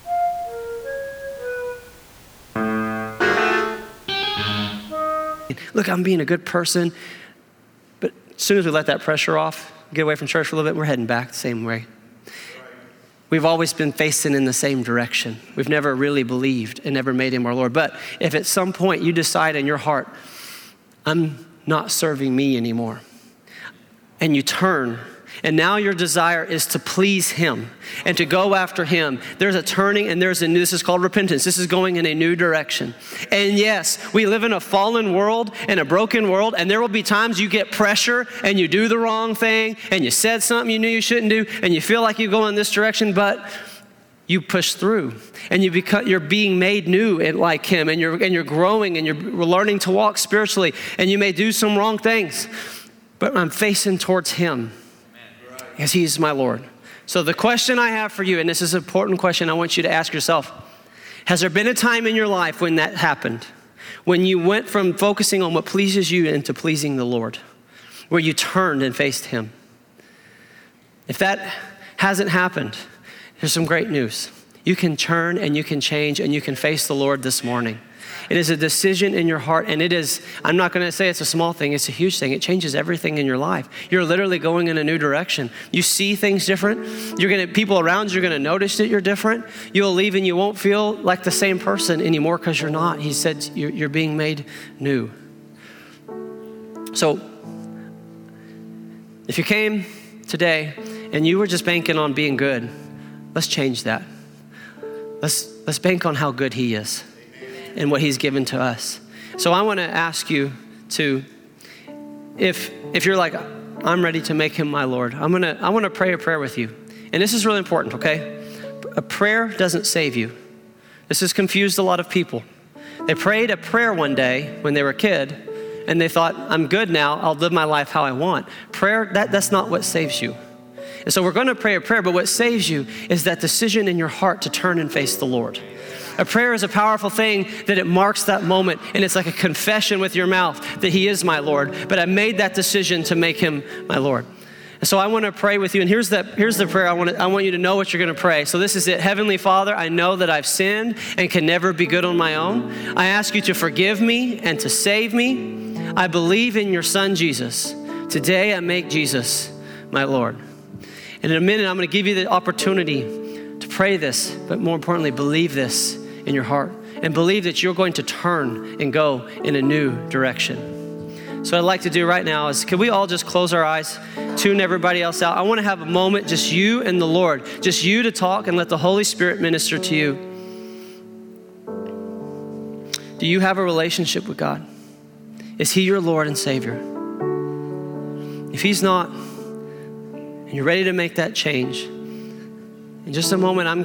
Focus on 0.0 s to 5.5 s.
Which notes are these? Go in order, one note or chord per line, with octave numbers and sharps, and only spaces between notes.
F5
A#4
C#5
B4
A2
G1 D3 A#3 F4 F#4 G#4 F#6
A3
G4
G#4
G#2
D#4